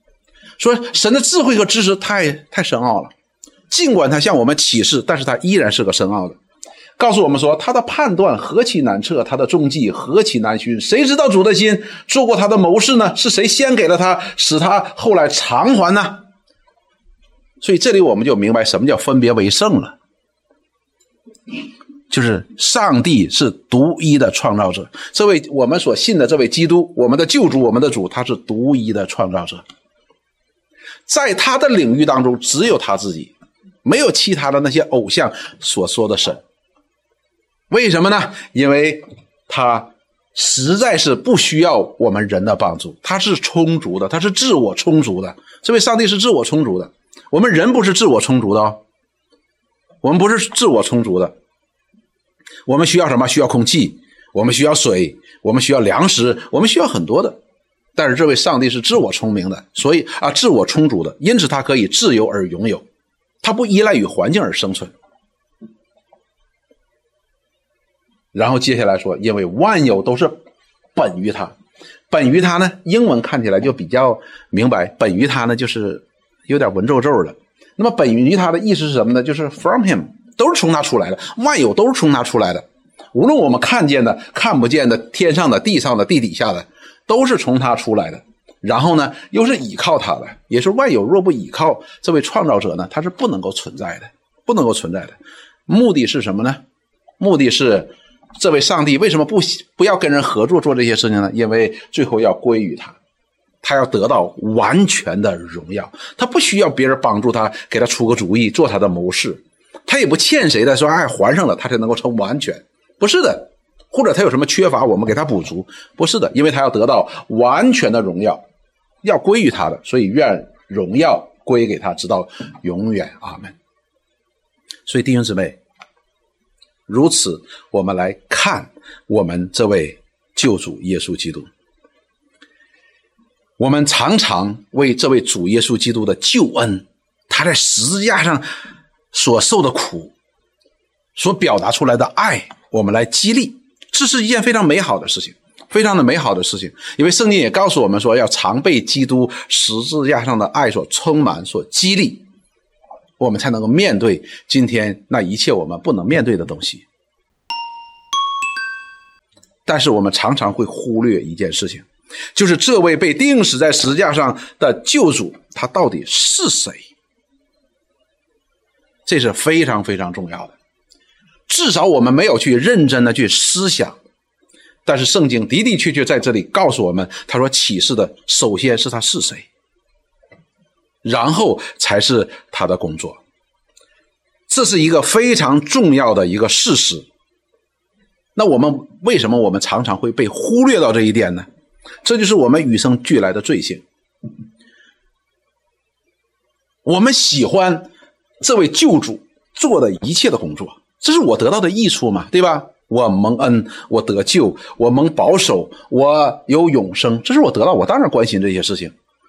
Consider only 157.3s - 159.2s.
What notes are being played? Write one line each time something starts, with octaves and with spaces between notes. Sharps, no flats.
A#5
C#6
E7
G6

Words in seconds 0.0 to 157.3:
说神的智慧和知识太太深奥了，尽管他向我们启示，但是他依然是个深奥的。告诉我们说，他的判断何其难测，他的踪迹何其难寻。谁知道主的心？做过他的谋士呢？是谁先给了他，使他后来偿还呢？所以这里我们就明白什么叫分别为圣了，就是上帝是独一的创造者。这位我们所信的这位基督，我们的救主，我们的主，他是独一的创造者。在他的领域当中，只有他自己，没有其他的那些偶像所说的神。为什么呢？因为他实在是不需要我们人的帮助，他是充足的，他是自我充足的。这位上帝是自我充足的，我们人不是自我充足的哦，我们不是自我充足的。我们需要什么？需要空气，我们需要水，我们需要粮食，我们需要很多的。但是这位上帝是自我聪明的，所以啊，自我充足的，因此他可以自由而拥有，他不依赖于环境而生存。然后接下来说，因为万有都是本于他，本于他呢，英文看起来就比较明白，本于他呢就是有点文绉绉的。那么本于他的意思是什么呢？就是 from him，都是从他出来的，万有都是从他出来的，无论我们看见的、看不见的、天上的、地上的、地底下的。都是从他出来的，然后呢，又是倚靠他的，也是万有若不倚靠这位创造者呢，他是不能够存在的，不能够存在的。目的是什么呢？目的是这位上帝为什么不不要跟人合作做这些事情呢？因为最后要归于他，他要得到完全的荣耀，他不需要别人帮助他，给他出个主意，做他的谋士，他也不欠谁的，说哎还上了，他才能够成完全，不是的。或者他有什么缺乏，我们给他补足，不是的，因为他要得到完全的荣耀，要归于他的，所以愿荣耀归给他，直到永远。阿门。所以弟兄姊妹，如此我们来看我们这位救主耶稣基督，我们常常为这位主耶稣基督的救恩，他在十字架上所受的苦，所表达出来的爱，我们来激励。这是一件非常美好的事情，非常的美好的事情。因为圣经也告诉我们说，要常被基督十字架上的爱所充满、所激励，我们才能够面对今天那一切我们不能面对的东西。